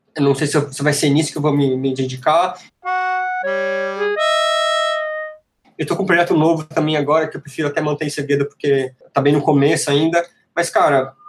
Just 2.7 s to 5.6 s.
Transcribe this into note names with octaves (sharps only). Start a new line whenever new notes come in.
F#4 F#5
G3 C#5
G#4
D#5 E5